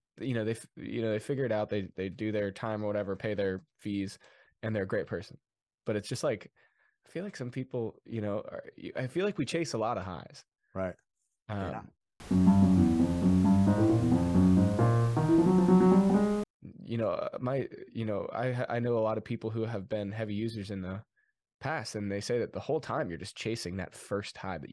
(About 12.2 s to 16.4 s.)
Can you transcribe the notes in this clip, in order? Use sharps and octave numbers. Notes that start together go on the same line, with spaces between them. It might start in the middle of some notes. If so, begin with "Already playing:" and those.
F#2
G2
F#2
E2
F2
F#2
G2
G#2
A2
A#2
E2
F2
F#2
G#2
A#2
D#3
E3
F3
F#3
F3
F#3
F#3
G3
G3
G#3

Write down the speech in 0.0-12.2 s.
You know, they you know they figure it out. They they do their time or whatever, pay their fees, and they're a great person. But it's just like I feel like some people, you know, are, I feel like we chase a lot of highs. Right. Um, Yeah.